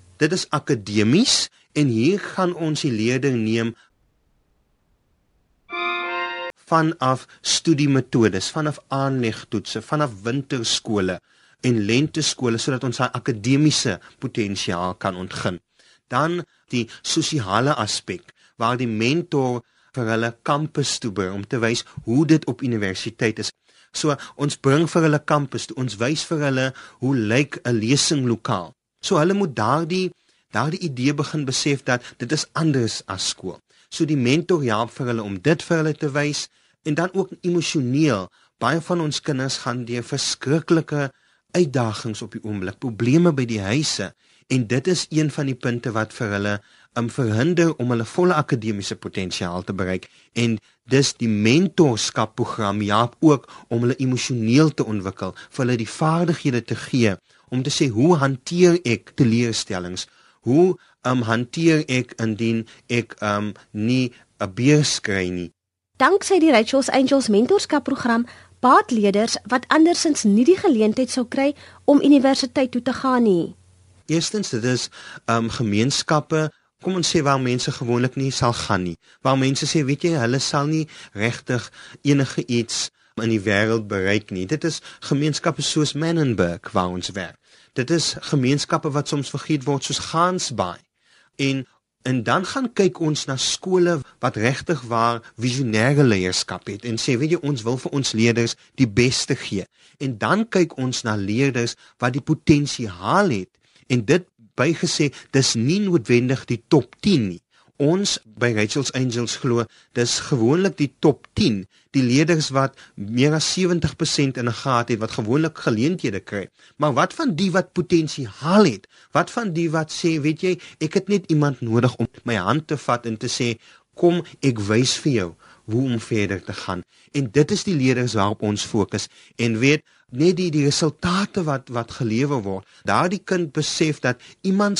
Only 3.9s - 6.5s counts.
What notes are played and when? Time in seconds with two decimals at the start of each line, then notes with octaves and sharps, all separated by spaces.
5.73 F4 D6 D#6
6.06 C5 A#5